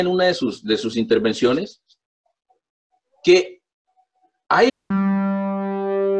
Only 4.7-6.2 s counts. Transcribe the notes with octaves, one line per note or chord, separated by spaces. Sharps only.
G3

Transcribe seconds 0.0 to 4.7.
en una de sus, de sus intervenciones, que hay